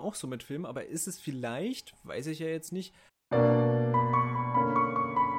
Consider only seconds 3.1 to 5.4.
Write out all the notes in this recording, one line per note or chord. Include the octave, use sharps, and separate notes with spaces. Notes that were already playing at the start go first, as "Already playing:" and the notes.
B2 A#3 D4 D5
B5
C#6
B5
D3 A#3 C#4 B5
C#6
C#6
B5